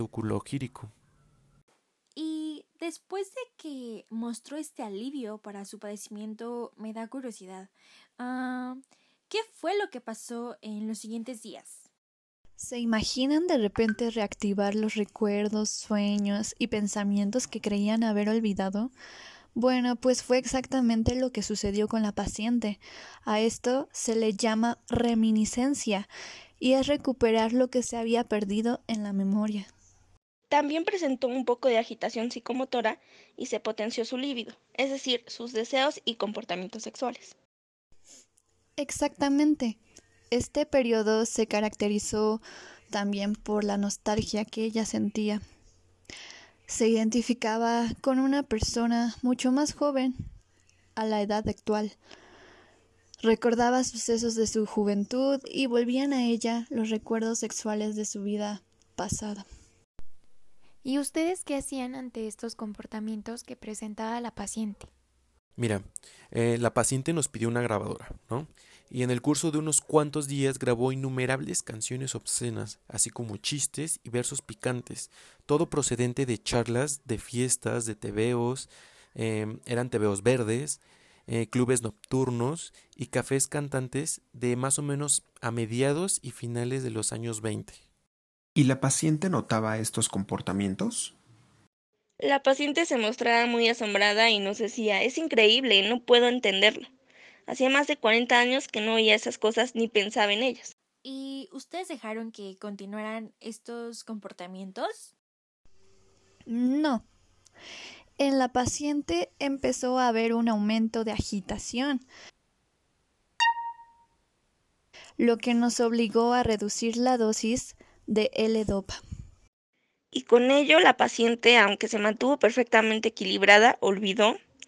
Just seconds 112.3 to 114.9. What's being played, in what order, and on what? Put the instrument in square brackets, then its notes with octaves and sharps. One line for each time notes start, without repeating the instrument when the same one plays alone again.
[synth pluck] A#5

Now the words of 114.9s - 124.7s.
lo que nos obligó a reducir la dosis de L-Dopa. Y con ello la paciente, aunque se mantuvo perfectamente equilibrada, olvidó